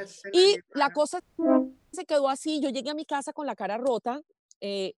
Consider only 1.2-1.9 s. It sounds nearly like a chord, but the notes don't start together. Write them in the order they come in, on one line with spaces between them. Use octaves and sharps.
E4 D#4 C4